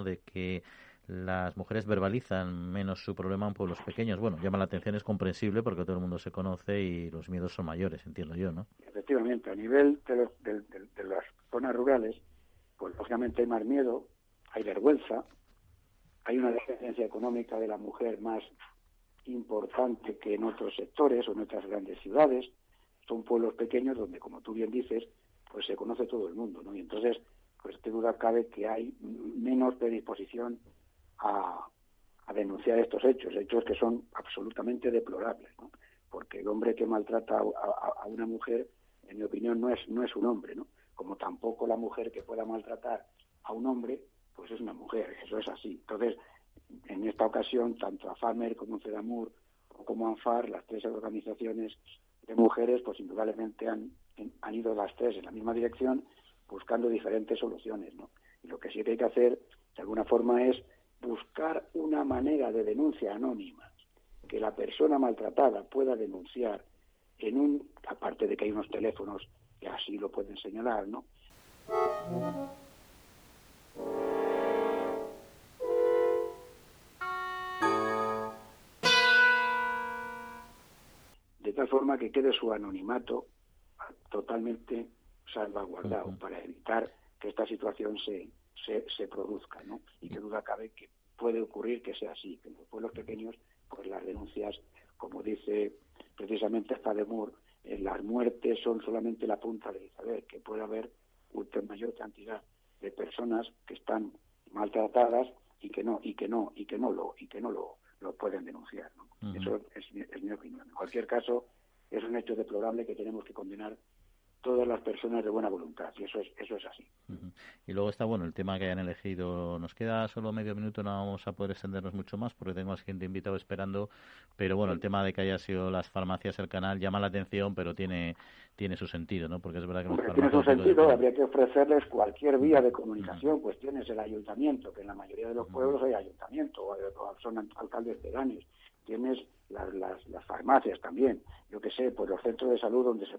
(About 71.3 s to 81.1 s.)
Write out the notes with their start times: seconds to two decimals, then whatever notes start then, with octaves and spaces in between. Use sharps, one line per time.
71.69 F#4 G#4 A4 E5
71.87 D#5
72.04 B2 F3
72.19 F3 D4 D#5
72.33 C#4
73.77 A2 D#3 G3 A3 A#3 C#4
75.62 F4 G4 A4 B4
77.01 F#4 F6
77.62 A2 E4 G4 A5 D#6 G#6
78.83 A#3 B4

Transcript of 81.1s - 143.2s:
De tal forma que quede su anonimato totalmente salvaguardado para evitar que esta situación se, se, se, produzca, ¿no? Y que duda cabe que puede ocurrir que sea así, que en los pueblos pequeños, pues las denuncias, como dice precisamente Fademur, eh, las muertes son solamente la punta del iceberg, que puede haber una mayor cantidad de personas que están maltratadas y que no, y que no, y que no lo, y que no lo, lo pueden denunciar, ¿no? Eso es, es mi opinión. En cualquier caso, es un hecho deplorable que tenemos que condenar todas las personas de buena voluntad y eso es eso es así. Y luego está bueno el tema que hayan elegido nos queda solo medio minuto no vamos a poder extendernos mucho más porque tengo a gente invitado esperando pero bueno el tema de que haya sido las farmacias el canal llama la atención pero tiene tiene su sentido no porque es verdad que los tiene su sentido habría que ofrecerles cualquier vía de comunicación pues tienes el ayuntamiento que en la mayoría de los pueblos hay ayuntamiento o son alcaldes pedáneos tienes las, las, las, farmacias también, yo que sé, pues los centros de salud donde se